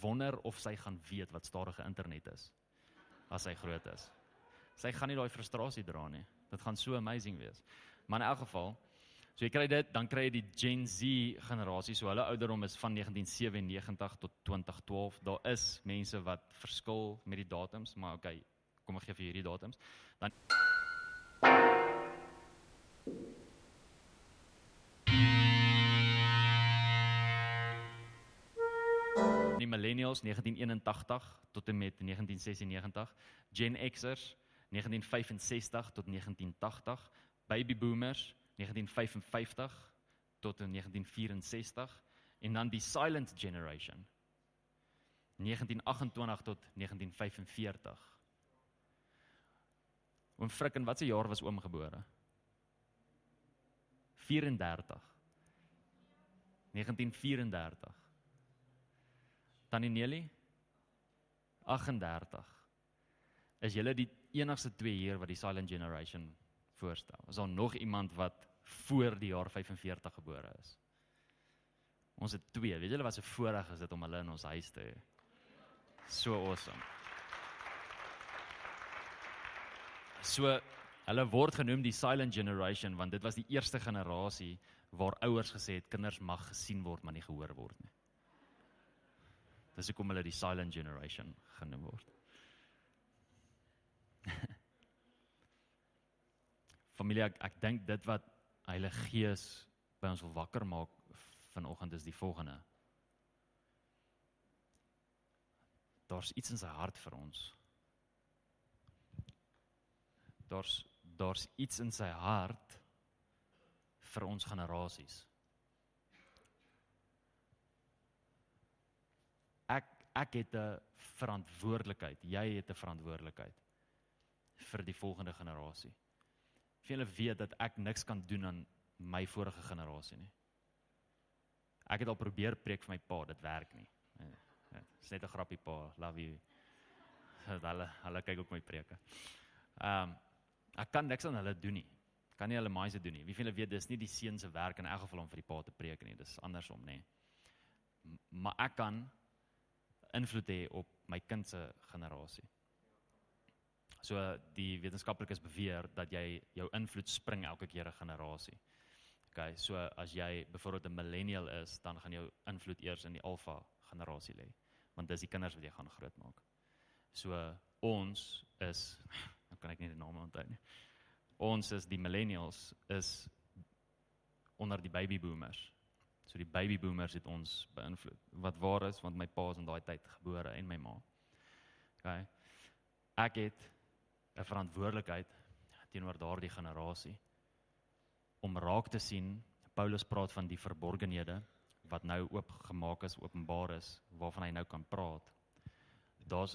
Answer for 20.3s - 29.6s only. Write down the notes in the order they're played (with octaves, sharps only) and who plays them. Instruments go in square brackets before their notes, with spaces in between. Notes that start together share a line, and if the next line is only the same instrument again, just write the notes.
[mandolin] F6 F#6
[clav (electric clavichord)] E2 D#3 C4 F4 F#4 A#4
[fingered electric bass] A#2 C4 [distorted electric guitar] F4 A#4
[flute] A#4
[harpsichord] D2 G3 E5 [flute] B4